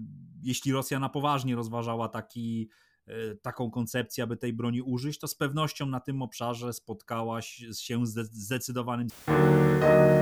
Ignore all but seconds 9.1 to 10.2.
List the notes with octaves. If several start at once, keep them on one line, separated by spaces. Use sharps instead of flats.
D#2 D3 F#3
D#2 D3 F#3 D#5